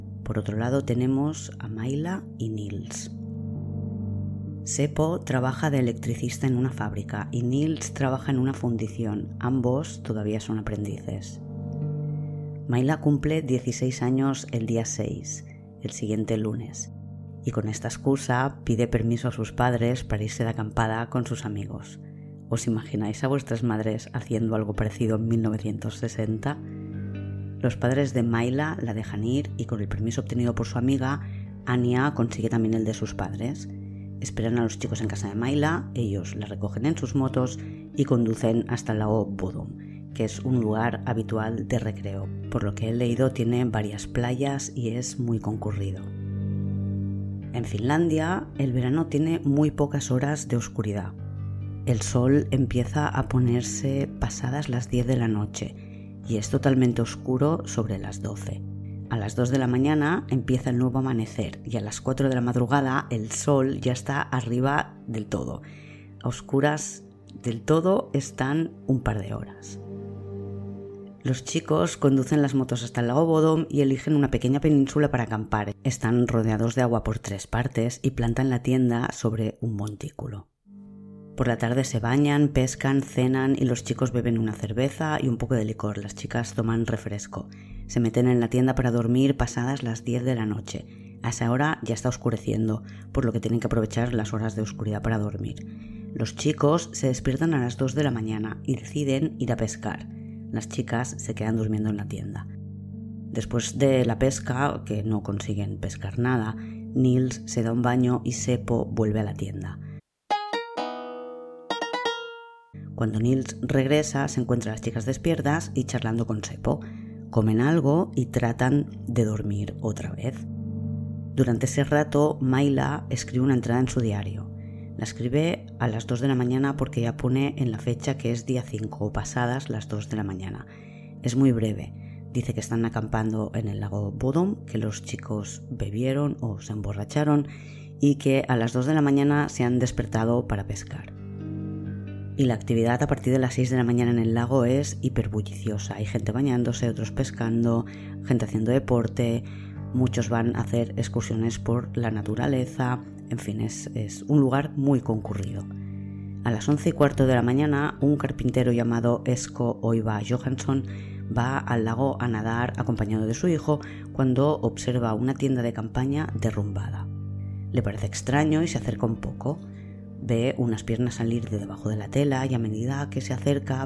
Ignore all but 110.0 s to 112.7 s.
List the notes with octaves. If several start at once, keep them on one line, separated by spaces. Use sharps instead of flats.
G#4 G#5
A#4 A#5
E3 B3 D#4
A#4 A#5
A#4 A#5
B4 B5
A#4 A#5